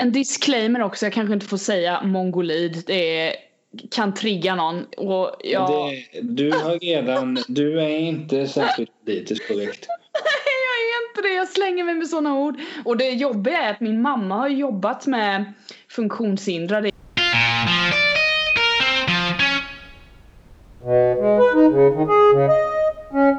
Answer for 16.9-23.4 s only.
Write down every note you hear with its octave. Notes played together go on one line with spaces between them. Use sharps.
F4
A#2
F3
D5
D#5
A#4
C4
F3
C#4
B2
G#3
B4
D#4
C#3
D#3
G#4
C#3
D#5
C#4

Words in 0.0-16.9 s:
En disclaimer också, jag kanske inte får säga mongolid. Det är, kan trigga någon. Och jag, Det, du har redan... Du är inte särskilt politiskt korrekt. jag är inte det, jag slänger mig med sådana ord. Och det jobbiga är att min mamma har jobbat med funktionshindrade